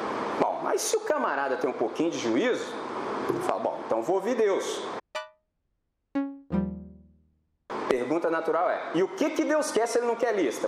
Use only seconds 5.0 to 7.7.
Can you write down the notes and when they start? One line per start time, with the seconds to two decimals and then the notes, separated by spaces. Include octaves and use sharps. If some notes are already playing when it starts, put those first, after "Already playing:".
5.15 D#5 A5 B5 D6 F#6
6.15 C#4
6.50 D#2 F3 G3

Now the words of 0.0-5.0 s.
Bom, mas se o camarada tem um pouquinho de juízo, fala, bom, então vou ouvir Deus.